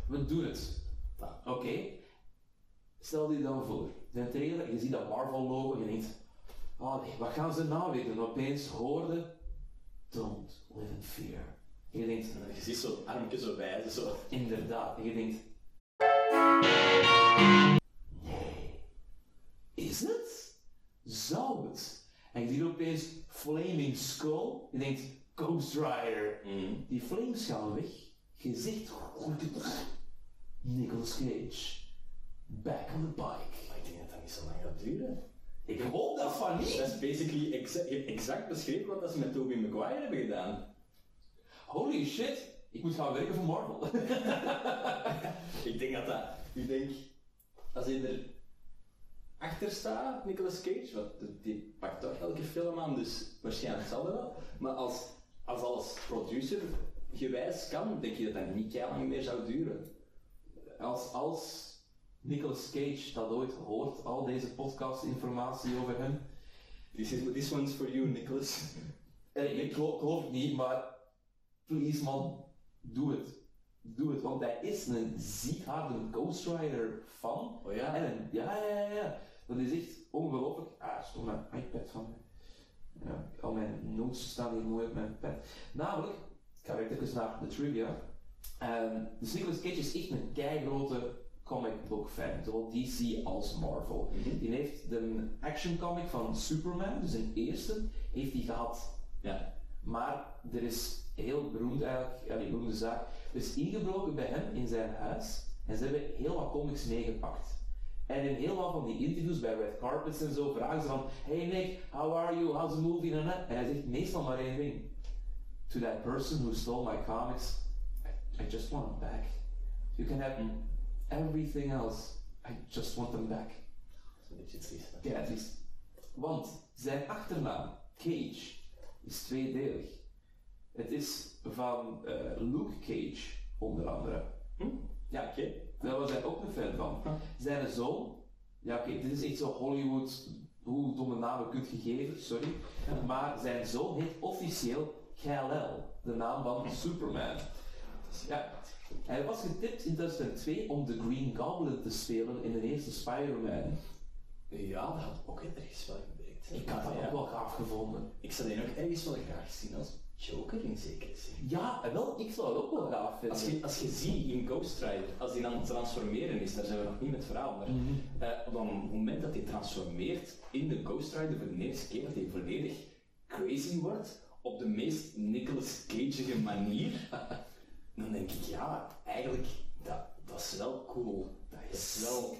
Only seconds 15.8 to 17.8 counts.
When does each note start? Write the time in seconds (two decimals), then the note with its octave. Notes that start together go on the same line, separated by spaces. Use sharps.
16.01 A4 C#5 F5 F#5
16.31 C#4 E4
16.63 B2 C#4 D4 A#4
17.03 A#2 A#4 C#6
17.38 D3 G3 F4 C6